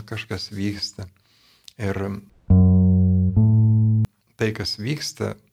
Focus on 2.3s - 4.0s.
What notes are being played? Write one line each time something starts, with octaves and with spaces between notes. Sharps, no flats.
F#2
A2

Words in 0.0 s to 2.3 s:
kažkas vyksta. Ir